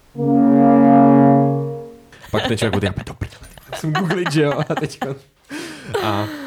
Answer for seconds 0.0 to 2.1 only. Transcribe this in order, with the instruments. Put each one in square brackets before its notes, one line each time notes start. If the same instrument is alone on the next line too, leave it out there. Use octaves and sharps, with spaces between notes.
[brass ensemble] C#3 A#3